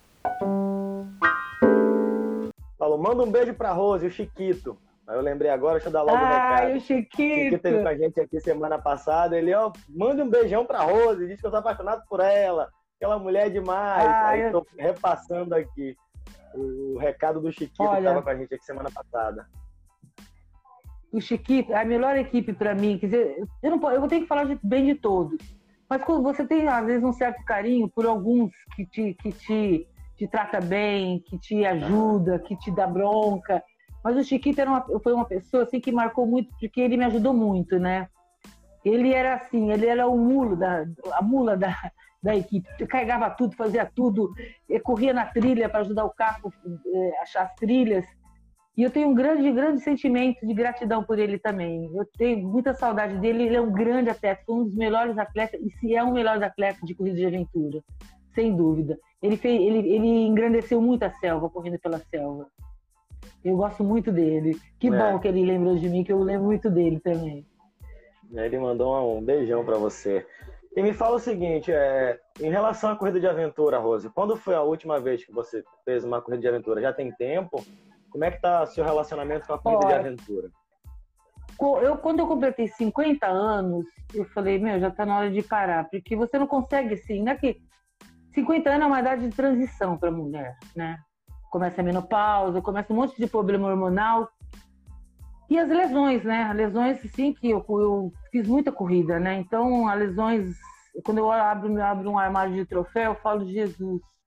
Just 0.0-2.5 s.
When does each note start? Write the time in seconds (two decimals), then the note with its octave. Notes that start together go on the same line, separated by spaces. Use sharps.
0.25 F#5
0.41 G3
1.22 C6 D6 D#6 F6 G6 A#6
1.62 A3 C#4 D4 G4 G#4 B4